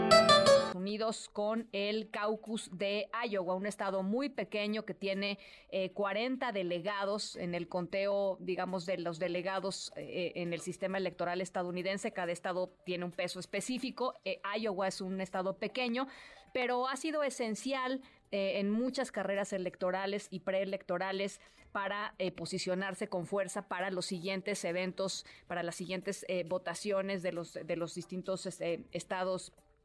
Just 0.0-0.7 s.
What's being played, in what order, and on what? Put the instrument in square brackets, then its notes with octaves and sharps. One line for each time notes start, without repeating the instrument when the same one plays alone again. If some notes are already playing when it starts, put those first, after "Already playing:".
Already playing: [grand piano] F3 A3 G4
[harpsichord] E5
D5
C#5